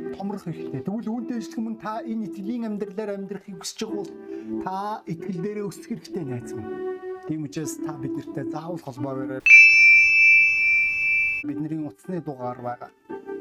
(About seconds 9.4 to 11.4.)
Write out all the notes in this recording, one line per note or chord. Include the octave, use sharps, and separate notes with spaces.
D7 E7